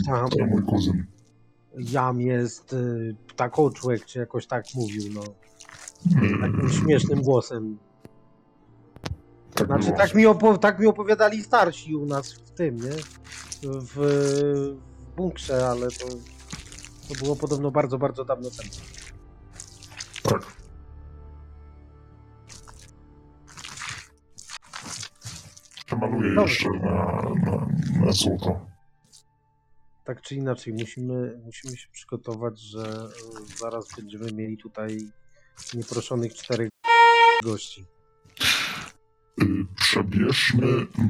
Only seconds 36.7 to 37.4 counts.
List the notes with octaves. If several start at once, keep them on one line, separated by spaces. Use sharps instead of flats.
A#4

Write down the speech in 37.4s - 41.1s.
gości. Y, Przebierzmy